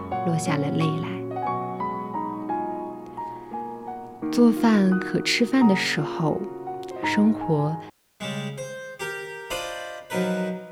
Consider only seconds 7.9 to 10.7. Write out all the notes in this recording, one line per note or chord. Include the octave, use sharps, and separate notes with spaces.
C#3 G3 G#3
C5
G4 A#4
D4 F4 C5 D5 D#5 B5
F3 F#3 D#4 A#4 B4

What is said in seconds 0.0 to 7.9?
落下了泪来。做饭和吃饭的时候。生活